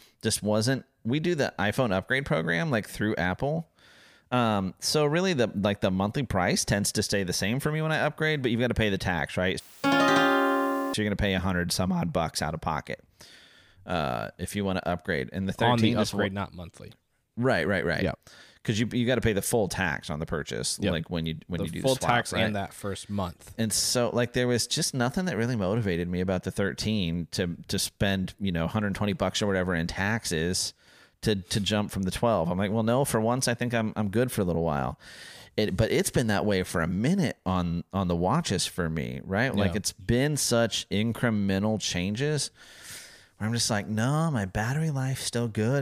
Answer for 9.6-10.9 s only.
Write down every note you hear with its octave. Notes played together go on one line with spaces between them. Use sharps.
C#4
F4
D#5
G4
F4